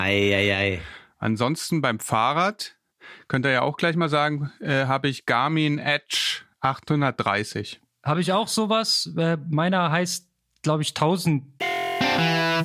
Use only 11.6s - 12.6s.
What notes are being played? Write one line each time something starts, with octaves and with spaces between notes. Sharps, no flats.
G4 F5 F#5
C4 D4
E3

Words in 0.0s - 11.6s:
Ei, ei, ei. Ansonsten beim Fahrrad, könnt ihr ja auch gleich mal sagen, äh, habe ich Garmin Edge 830. Habe ich auch sowas. Äh, meiner heißt, glaube ich, 1000,